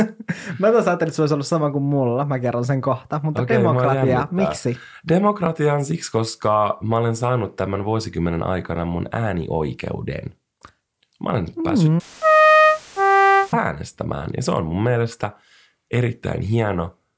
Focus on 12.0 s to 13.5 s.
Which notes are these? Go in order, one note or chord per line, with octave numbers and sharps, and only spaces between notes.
D#5
G4